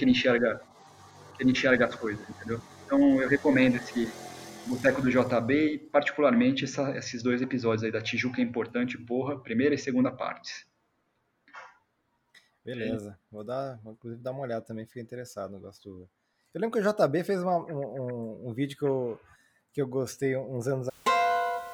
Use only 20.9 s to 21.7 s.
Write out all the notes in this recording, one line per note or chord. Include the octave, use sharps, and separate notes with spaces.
B4 C5 F5